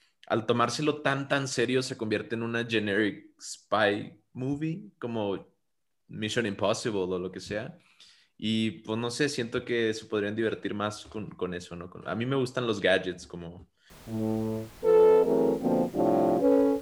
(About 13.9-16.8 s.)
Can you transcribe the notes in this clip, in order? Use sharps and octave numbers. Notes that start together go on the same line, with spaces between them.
A2
F2 A4 B4
E3 F#3 A3 C4 G#4 A#4
B2 D3 F3 A#3 C4
A2 C3 F3 G3 D4 F4
C#4 A4 B4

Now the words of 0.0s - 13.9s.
al tomárselo tan, tan serio se convierte en una generic spy movie, como Mission Impossible o lo que sea. Y pues no sé, siento que se podrían divertir más con, con eso, ¿no? A mí me gustan los gadgets, como